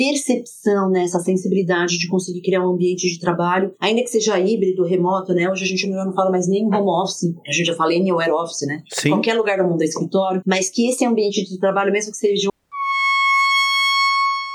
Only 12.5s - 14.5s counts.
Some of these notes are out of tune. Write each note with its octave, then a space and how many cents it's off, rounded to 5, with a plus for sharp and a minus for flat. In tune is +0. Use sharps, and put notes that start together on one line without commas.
C#6 -15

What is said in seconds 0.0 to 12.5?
percepção, né, essa sensibilidade de conseguir criar um ambiente de trabalho, ainda que seja híbrido, remoto, né? Hoje a gente não fala mais nem home office, a gente já fala anywhere office, né? Sim. Qualquer lugar do mundo é escritório, mas que esse ambiente de trabalho, mesmo que seja